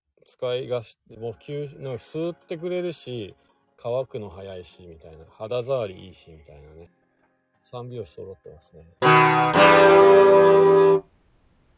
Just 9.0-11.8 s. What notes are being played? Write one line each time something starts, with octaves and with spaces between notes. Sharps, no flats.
B2 D#3
E2 G2 G3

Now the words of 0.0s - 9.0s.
使いがし、もう吸、なんか吸ってくれるし、乾くの早いし、みたいな。肌触りいいし、みたいなね。三拍子揃ってますね。